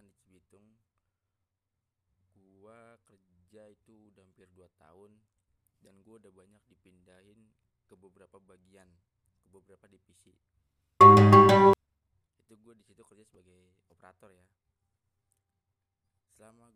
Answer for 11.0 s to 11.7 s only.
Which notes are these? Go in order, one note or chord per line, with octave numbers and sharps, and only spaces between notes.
G#2 G4
G#2
G3 G4
G3